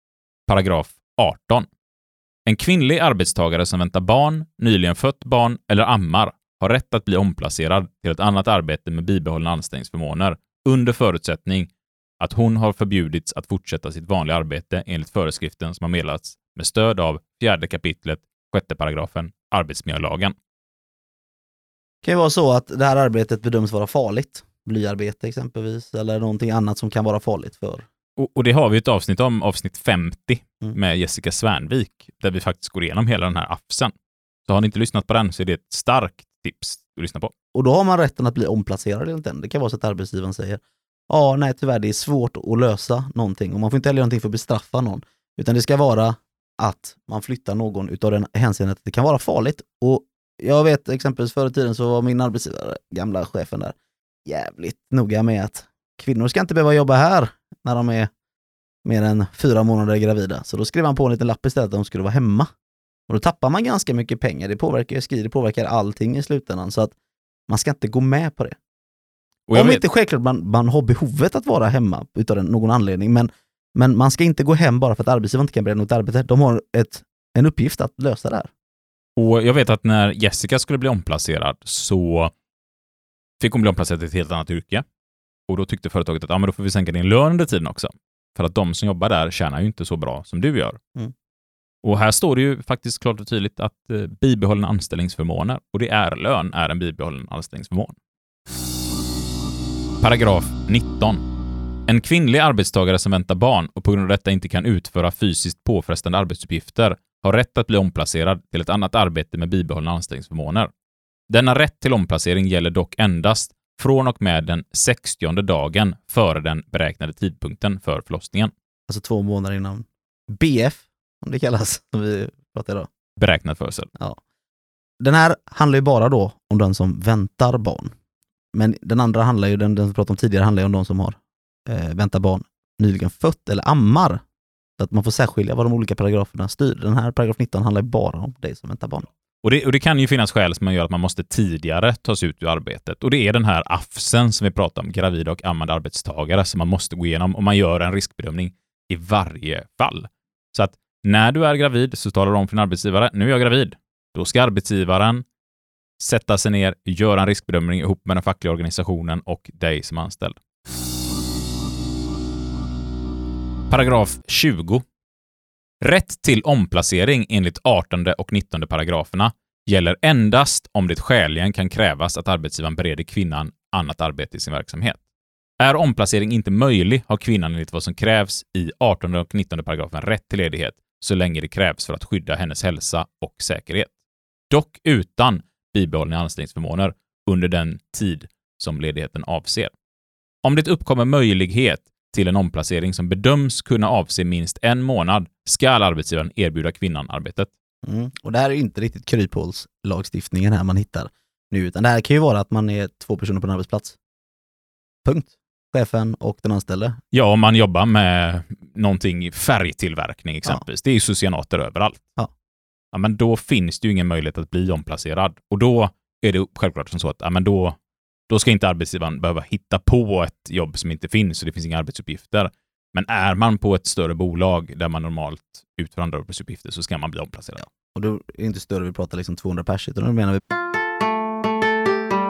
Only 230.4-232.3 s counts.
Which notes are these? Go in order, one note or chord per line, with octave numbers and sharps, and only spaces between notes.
F4
A4
A3
A3
A4
G4
G3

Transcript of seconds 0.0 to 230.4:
Paragraf 18. En kvinnlig arbetstagare som väntar barn, nyligen fött barn eller ammar har rätt att bli omplacerad till ett annat arbete med bibehållna anställningsförmåner under förutsättning att hon har förbjudits att fortsätta sitt vanliga arbete enligt föreskriften som har meddelats med stöd av fjärde kapitlet, sjätte paragrafen arbetsmiljölagen. Kan ju vara så att det här arbetet bedöms vara farligt. Blyarbete exempelvis, eller någonting annat som kan vara farligt för. Och, och det har vi ett avsnitt om, avsnitt 50, Mm. med Jessica Svärnvik, där vi faktiskt går igenom hela den här AFSen. Så har ni inte lyssnat på den så är det ett starkt tips att lyssna på. Och då har man rätten att bli omplacerad enligt den. Det kan vara så att arbetsgivaren säger ja, nej tyvärr, det är svårt att lösa någonting och man får inte heller göra någonting för att bestraffa någon. Utan det ska vara att man flyttar någon utav den hänseendet att det kan vara farligt. Och jag vet exempelvis förr i tiden så var min arbetsgivare, gamla chefen där, jävligt noga med att kvinnor ska inte behöva jobba här när de är mer än fyra månader gravida. Så då skrev han på en liten lapp istället att de skulle vara hemma. Och då tappar man ganska mycket pengar. Det påverkar SGI, det påverkar allting i slutändan. Så att man ska inte gå med på det. Och Om vet, inte självklart man, man har behovet att vara hemma utav någon anledning, men, men man ska inte gå hem bara för att arbetsgivaren inte kan bereda något arbete. De har ett, en uppgift att lösa det här. Och jag vet att när Jessica skulle bli omplacerad så fick hon bli omplacerad till ett helt annat yrke. Och då tyckte företaget att ja, men då får vi sänka din lön under tiden också. För att de som jobbar där tjänar ju inte så bra som du gör. Mm. Och här står det ju faktiskt klart och tydligt att eh, bibehållna anställningsförmåner, och det är lön, är en bibehållen anställningsförmån. Paragraf 19. En kvinnlig arbetstagare som väntar barn och på grund av detta inte kan utföra fysiskt påfrestande arbetsuppgifter har rätt att bli omplacerad till ett annat arbete med bibehållna anställningsförmåner. Denna rätt till omplacering gäller dock endast från och med den 60 dagen före den beräknade tidpunkten för förlossningen. Alltså två månader innan BF, som det kallas, som vi pratar idag. Beräknad födsel. Den här handlar ju bara då om den som väntar barn. Men den andra handlar ju, den, den vi pratade om tidigare, handlar ju om de som har eh, väntar barn nyligen fött eller ammar. Så att man får särskilja vad de olika paragraferna styr. Den här paragraf 19 handlar bara om dig som väntar barn. Och det, och det kan ju finnas skäl som gör att man måste tidigare tas ut ur arbetet. Och det är den här AFSen som vi pratar om, gravida och ammande arbetstagare, som man måste gå igenom och man gör en riskbedömning i varje fall. Så att när du är gravid så talar du om för din arbetsgivare, nu är jag gravid. Då ska arbetsgivaren sätta sig ner, göra en riskbedömning ihop med den fackliga organisationen och dig som anställd. Paragraf 20. Rätt till omplacering enligt 18 och 19 paragraferna gäller endast om det skäligen kan krävas att arbetsgivaren bereder kvinnan annat arbete i sin verksamhet. Är omplacering inte möjlig har kvinnan enligt vad som krävs i 18 och 19 paragrafen rätt till ledighet så länge det krävs för att skydda hennes hälsa och säkerhet. Dock utan bibehållna anställningsförmåner under den tid som ledigheten avser. Om det uppkommer möjlighet till en omplacering som bedöms kunna avse minst en månad ska arbetsgivaren erbjuda kvinnan arbetet. Mm. Och det här är inte riktigt kryphålslagstiftningen här man hittar nu, utan det här kan ju vara att man är två personer på en arbetsplats. Punkt. Chefen och den anställde. Ja, om man jobbar med någonting färgtillverkning exempelvis. Det är ju socionater överallt. Ja. ja. Men då finns det ju ingen möjlighet att bli omplacerad. Och då är det självklart som så att ja, men då, då ska inte arbetsgivaren behöva hitta på ett jobb som inte finns och det finns inga arbetsuppgifter. Men är man på ett större bolag där man normalt utför andra arbetsuppgifter så ska man bli omplacerad. Och då är det inte större, vi pratar liksom 200 pers, utan då menar vi